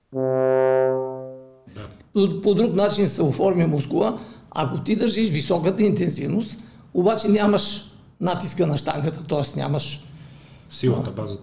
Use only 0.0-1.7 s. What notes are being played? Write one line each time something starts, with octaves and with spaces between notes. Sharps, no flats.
C3